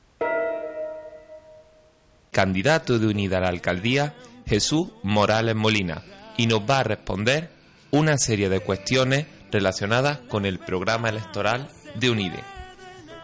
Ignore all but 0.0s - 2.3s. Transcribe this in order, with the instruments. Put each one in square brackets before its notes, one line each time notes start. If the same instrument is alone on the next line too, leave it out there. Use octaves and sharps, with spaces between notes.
[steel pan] A#4 E5 [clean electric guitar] D#5